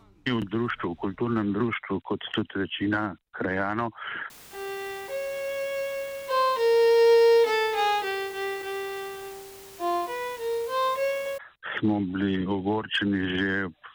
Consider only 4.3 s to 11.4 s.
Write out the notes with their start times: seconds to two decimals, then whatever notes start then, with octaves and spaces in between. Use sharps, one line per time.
4.52 G4
5.10 C#5
6.28 C5
6.58 A#4
7.46 A4
7.75 G#4
8.03 G4
8.33 G4
8.62 G4
9.80 F4
10.09 B4
10.39 A#4
10.68 C5
10.97 C#5